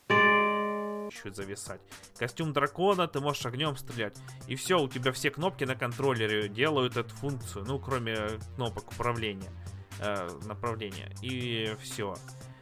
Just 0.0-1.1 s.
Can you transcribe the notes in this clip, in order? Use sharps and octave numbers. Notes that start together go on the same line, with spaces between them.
G#3 D5